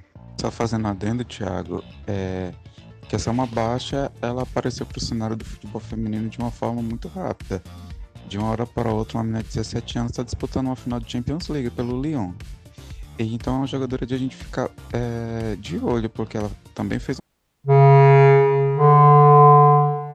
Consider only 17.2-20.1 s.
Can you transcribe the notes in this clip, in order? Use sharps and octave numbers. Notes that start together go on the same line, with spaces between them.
C#3
D3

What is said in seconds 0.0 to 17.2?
Só fazendo adendo, Thiago, é, que essa é uma baixa, ela apareceu para o cenário do futebol feminino de uma forma muito rápida. De uma hora para outra, uma menina de 17 anos está disputando uma final de Champions League pelo Lyon. Então é uma jogadora de a gente ficar é, de olho, porque ela também fez